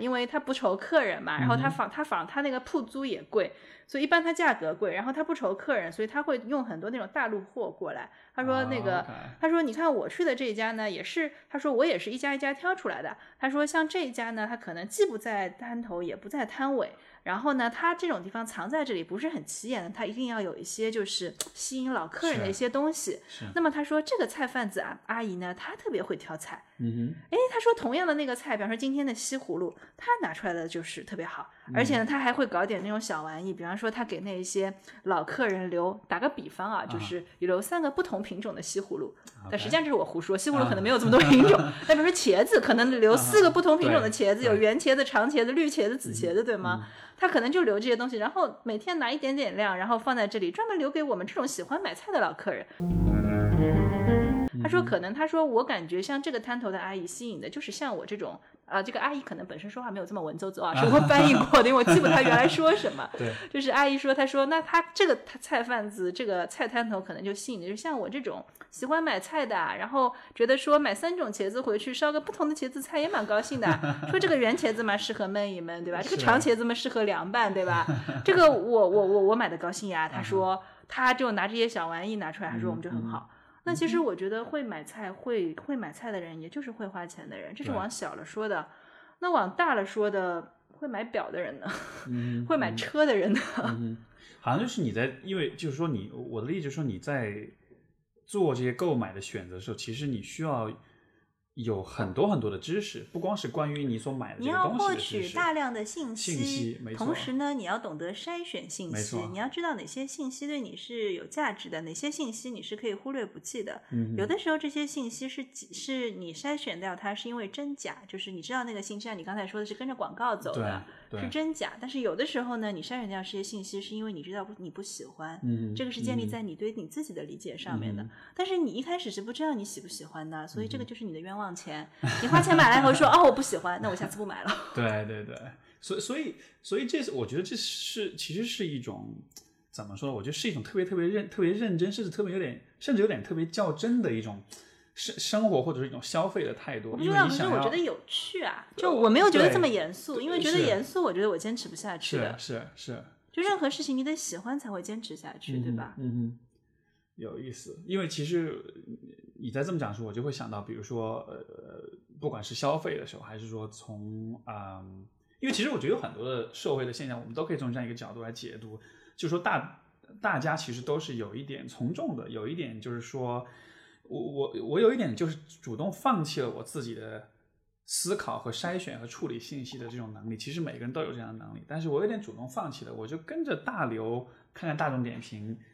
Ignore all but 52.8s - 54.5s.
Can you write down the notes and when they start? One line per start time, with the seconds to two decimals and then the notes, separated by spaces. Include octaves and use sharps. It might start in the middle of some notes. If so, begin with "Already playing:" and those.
Already playing: F3
52.90 G#1
53.07 G#2
53.24 G#2
53.40 G#1
53.52 F3
53.56 G#1 D#3
53.73 G#2 G3
53.90 G#2 G3
54.06 G#1 A#3
54.23 C#2 C4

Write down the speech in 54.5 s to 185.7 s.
他说，可能他说我感觉像这个摊头的阿姨吸引的就是像我这种啊、这个阿姨可能本身说话没有这么文绉绉啊， 是我翻译过的，因为我记不她原来说什么。对，就是阿姨说，她说那她这个她菜贩子这个菜摊头可能就吸引的，就像我这种喜欢买菜的，然后觉得说买三种茄子回去烧个不同的茄子菜也蛮高兴的。说这个圆茄子嘛适合焖一焖，对吧？这个长茄子嘛适合凉拌，对吧？这个我我我我买的高兴呀。她说她就拿这些小玩意拿出来，她说我们就很好。那其实我觉得会买菜会会买菜的人，也就是会花钱的人，这是往小了说的。那往大了说的，会买表的人呢？嗯，会买车的人呢？嗯，好像就是你在，因为就是说你，我的例子就是说你在做这些购买的选择的时候，其实你需要有很多很多的知识，不光是关于你所买的你要这个东西获。取大量的信息，信息没错同时呢，你要懂得筛选信没错，息你要知道哪些信息对你是有价值的，哪些信息你是可以忽略不计的。嗯有的时候这些信息是是你筛选掉它是因为真假，就是你知道那个信息，像你刚才说的是跟着广告走的是真假。但是有的时候呢，你筛选掉这些信息，是因为你知道不你不喜欢，嗯这个是建立在你对你自己的理解上面的。但是你一开始是不知道你喜不喜欢的，所以这个就是你的冤枉钱。你花钱买来以后说 哦我不喜欢，那我下次不买了。对对对，所以所以所以这是我觉得这是其实是一种怎么说呢？我觉得是一种特别特别认特别认真，甚至特别有点甚至有点特别较真的一种生生活或者是一种消费的态度。我不知道，可是因为你想要我觉得有趣啊，就我没有觉得这么严肃，因为觉得严肃，我觉得我坚持不下去是的。是是，就任何事情你得喜欢才会坚持下去，对吧？嗯哼，有意思。因为其实你在这么讲的时候，我就会想到，比如说呃，不管是消费的时候，还是说从啊、嗯因为其实我觉得有很多的社会的现象，我们都可以从这样一个角度来解读，就说大大家其实都是有一点从众的，有一点就是说我我我有一点就是主动放弃了我自己的。思考和筛选和处理信息的这种能力，其实每个人都有这样的能力，但是我有点主动放弃了，我就跟着大流看看大众点评，